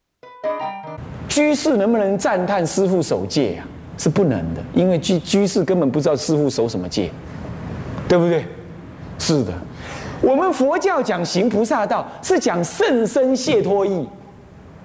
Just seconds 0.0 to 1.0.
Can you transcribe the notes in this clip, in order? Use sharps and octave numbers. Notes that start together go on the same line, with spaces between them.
B4
D4 E4 G#4 D#5
G3 A#3 G5 A#5
D#3 D4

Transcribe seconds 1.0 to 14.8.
居士能不能赞叹师傅守戒呀？是不能的，因为居居士根本不知道师傅守什么戒，对不对？是的，我们佛教讲行菩萨道，是讲甚深解脱意，